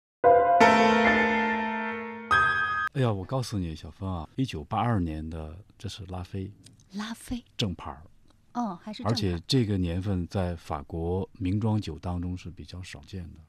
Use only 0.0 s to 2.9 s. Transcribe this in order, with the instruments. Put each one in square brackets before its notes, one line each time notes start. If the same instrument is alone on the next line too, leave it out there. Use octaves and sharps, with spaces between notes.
[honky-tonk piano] B4 C5 F5
[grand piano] A3 A4 A#4
[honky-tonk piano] A6 C7
[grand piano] D#6 G6 G#6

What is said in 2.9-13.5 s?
哎呀，我告诉你，小峰啊，一九八二年的，这是拉菲，拉菲正牌儿。哦，还是而且这个年份在法国名庄酒当中是比较少见的。